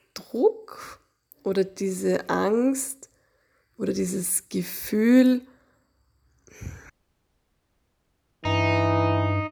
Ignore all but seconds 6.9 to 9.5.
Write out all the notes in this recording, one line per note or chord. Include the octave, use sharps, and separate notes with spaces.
G2 E3 D#4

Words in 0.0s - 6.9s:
Druck oder diese Angst oder dieses Gefühl,